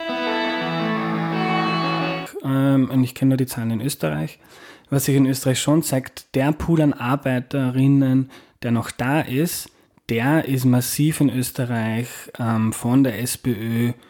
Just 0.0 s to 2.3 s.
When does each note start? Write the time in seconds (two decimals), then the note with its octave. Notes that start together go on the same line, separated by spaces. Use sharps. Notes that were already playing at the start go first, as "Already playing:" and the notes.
Already playing: E4
0.09 B3
0.27 A4
0.45 B3
0.61 E3
0.80 A3
0.96 E3
1.14 E3
1.32 A3 F#4
1.48 E3
1.67 E3
1.83 C#4
2.01 C#4